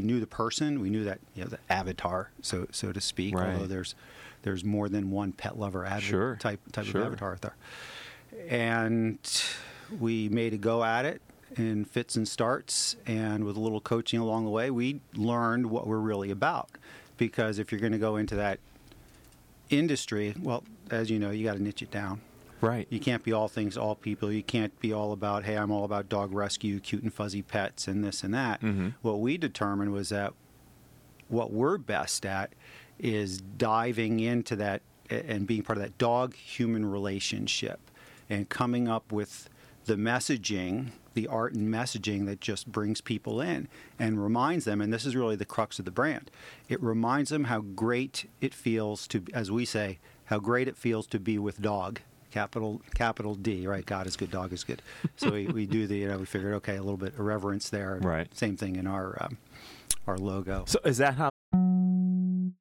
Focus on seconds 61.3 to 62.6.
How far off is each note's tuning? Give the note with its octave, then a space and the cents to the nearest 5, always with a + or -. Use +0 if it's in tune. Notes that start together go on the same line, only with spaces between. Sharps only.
F#3 -15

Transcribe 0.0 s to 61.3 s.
knew the person, we knew that you know the avatar, so so to speak. Right. Although there's there's more than one pet lover av- Sure. type type Sure. of avatar out there, and we made a go at it in fits and starts, and with a little coaching along the way, we learned what we're really about. Because if you're going to go into that industry, well, as you know, you got to niche it down. Right. You can't be all things all people. You can't be all about, hey, I'm all about dog rescue, cute and fuzzy pets, and this and that. Mhm. What we determined was that what we're best at is diving into that and being part of that dog human relationship and coming up with the messaging, the art and messaging that just brings people in and reminds them, and this is really the crux of the brand, it reminds them how great it feels to, as we say, how great it feels to be with dog. Capital capital D, right? God is good, dog is good. So we, we do the, you know, we figured, okay, a little bit of reverence there. Right. Same thing in our um, our logo. So is that how